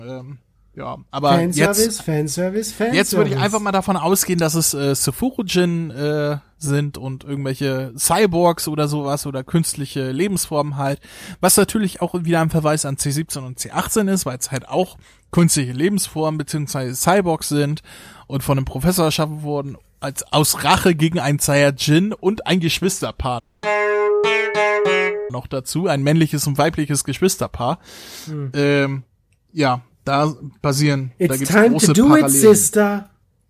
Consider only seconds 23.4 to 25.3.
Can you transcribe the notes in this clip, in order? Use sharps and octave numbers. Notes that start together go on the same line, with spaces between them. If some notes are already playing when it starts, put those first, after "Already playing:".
G#3
A3
G#3
F#3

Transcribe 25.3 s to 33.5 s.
noch dazu, ein männliches und weibliches Geschwisterpaar. Ähm, ja, da basieren, da It's gibt's time große to do Parallelen. it, sister.